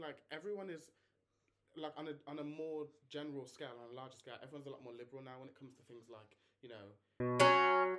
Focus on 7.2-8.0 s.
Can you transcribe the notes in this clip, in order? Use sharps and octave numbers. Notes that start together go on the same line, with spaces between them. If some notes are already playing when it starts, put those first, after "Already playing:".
Already playing: B2
F#3 C#4